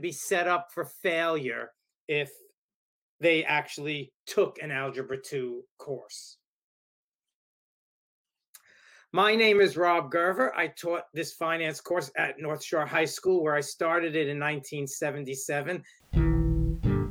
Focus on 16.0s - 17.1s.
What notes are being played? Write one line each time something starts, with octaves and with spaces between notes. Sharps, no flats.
E1 A#1 D#3 E3
F#1 A#2 D3 G3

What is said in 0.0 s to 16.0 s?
be set up for failure if they actually took an Algebra 2 course. My name is Rob Gerver. I taught this finance course at North Shore High School, where I started it in 1977.